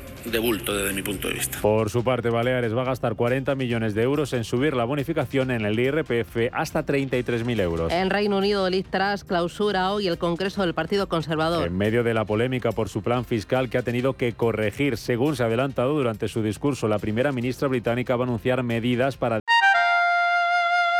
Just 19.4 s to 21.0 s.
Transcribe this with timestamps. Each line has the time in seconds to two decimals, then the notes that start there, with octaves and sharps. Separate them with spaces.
19.49 A#5
19.62 G5
19.75 F5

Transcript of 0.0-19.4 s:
de bulto desde mi punto de vista. Por su parte, Baleares va a gastar 40 millones de euros en subir la bonificación en el IRPF hasta 33.000 euros. En Reino Unido, Liz Truss clausura hoy el Congreso del Partido Conservador. En medio de la polémica por su plan fiscal que ha tenido que corregir, según se ha adelantado durante su discurso, la primera ministra británica va a anunciar medidas para